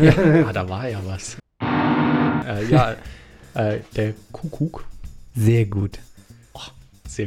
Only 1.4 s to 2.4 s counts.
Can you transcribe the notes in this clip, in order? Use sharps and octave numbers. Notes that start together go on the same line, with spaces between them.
B2 D3 D#3 A#3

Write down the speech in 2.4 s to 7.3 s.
Äh, ja, äh, der Kuckuck. Sehr gut. Sehr